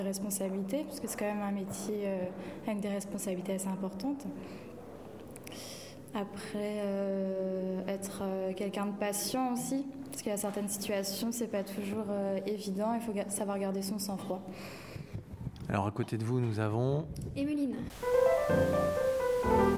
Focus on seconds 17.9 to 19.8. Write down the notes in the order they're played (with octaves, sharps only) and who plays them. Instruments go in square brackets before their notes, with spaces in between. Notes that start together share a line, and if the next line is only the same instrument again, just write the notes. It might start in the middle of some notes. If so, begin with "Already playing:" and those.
[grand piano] B4
C5
E5
D5
F2 D3 G3 C4 C5
D5
C5
B4
E1 E2 B2 A3 B4
A4
G4